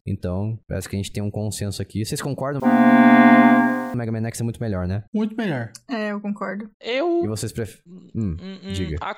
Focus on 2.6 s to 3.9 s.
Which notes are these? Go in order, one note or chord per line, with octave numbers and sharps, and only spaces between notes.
C3 A#3 B3 D4